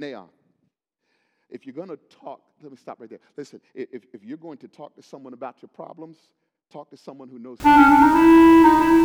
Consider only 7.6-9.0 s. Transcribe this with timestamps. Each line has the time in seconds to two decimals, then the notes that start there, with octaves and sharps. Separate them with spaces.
7.65 D4
7.77 C#4
7.89 D4
8.02 D#4
8.14 E4
8.64 D#4
8.80 E4